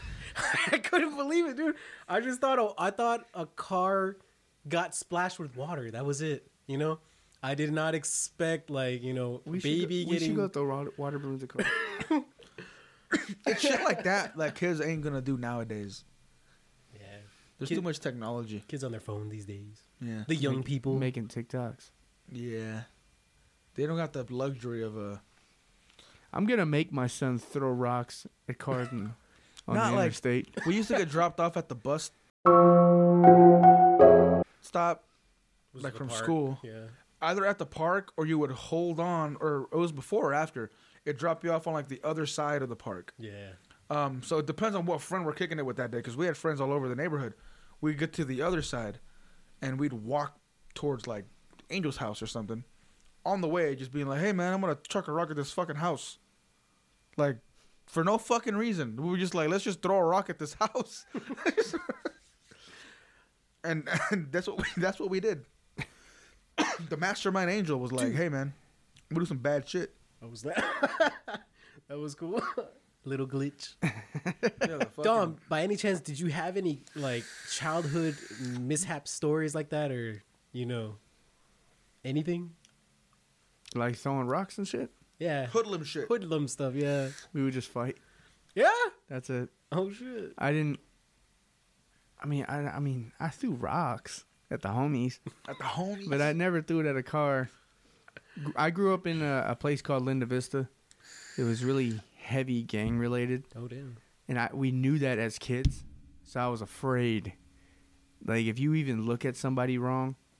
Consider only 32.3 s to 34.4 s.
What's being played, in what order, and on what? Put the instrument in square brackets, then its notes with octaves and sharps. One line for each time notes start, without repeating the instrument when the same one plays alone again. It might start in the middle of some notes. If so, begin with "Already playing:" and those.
[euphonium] F3 [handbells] C#6 E6
[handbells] F4 F#5
F#5
[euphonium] F2 [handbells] G#4 C#5 E5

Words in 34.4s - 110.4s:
stop Was like from park. school. Yeah. either at the park or you would hold on or it was before or after. It dropped you off on like the other side of the park. Yeah. Um, so it depends on what friend we're kicking it with that day because we had friends all over the neighborhood. We'd get to the other side and we'd walk towards like Angel's house or something. On the way, just being like, "Hey man, I'm gonna chuck a rock at this fucking house," like for no fucking reason. We were just like, "Let's just throw a rock at this house," and, and that's what we, that's what we did. the mastermind angel was like, "Hey man, we do some bad shit." What was that? that was cool. Little glitch. Yeah, the fucking- Dom, by any chance, did you have any like childhood mishap stories like that, or you know, anything? Like throwing rocks and shit. Yeah, hoodlum shit. hoodlum stuff. Yeah, We would just fight. yeah. That's it. Oh shit. I didn't. I mean, I, I mean, I threw rocks at the homies, At the homies. but I never threw it at a car. I grew up in a, a place called Linda Vista. It was really heavy gang related, Oh damn. and I we knew that as kids, so I was afraid. Like if you even look at somebody wrong,